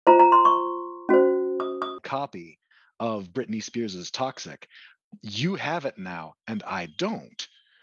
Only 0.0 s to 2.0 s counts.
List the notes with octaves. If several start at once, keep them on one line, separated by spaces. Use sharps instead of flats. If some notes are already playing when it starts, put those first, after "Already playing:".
F4 C5 A#5
A#5
C6
C#6
C#4 F#4 C5
D#6
D#6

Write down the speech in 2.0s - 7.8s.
copy of Britney Spears's Toxic, you have it now and I don't,